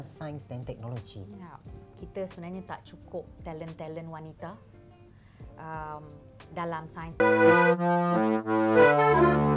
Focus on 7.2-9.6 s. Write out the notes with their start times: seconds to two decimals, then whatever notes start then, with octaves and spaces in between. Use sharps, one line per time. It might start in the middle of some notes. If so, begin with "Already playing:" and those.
Already playing: A2 B4
7.44 F3
7.77 F3
8.10 A2
8.43 A2
8.75 D3 B4
8.97 A4
9.09 D2 E4
9.19 F4